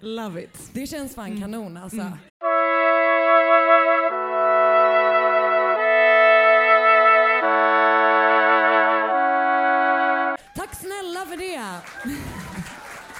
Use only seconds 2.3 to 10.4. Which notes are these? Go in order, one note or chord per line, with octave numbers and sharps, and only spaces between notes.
E4 C#5 E5
A3 F#4 B4 E5
B3 A4 E5
A3 E4 A4 C#5 F#5
C#4 E4 C#5 F#5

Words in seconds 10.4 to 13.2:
Tack snälla för det.